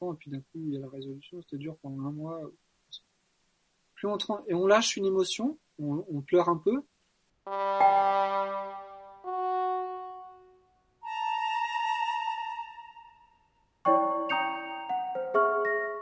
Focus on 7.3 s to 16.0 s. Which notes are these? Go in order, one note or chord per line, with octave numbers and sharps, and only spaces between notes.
G3
G5
F#4
A5 A#5
E4 C#5 D5 G5 C#6
G5 A#5 D#6 G6 C#7 F7
F#5
C5
G#4 E5 C#6 F6
A#6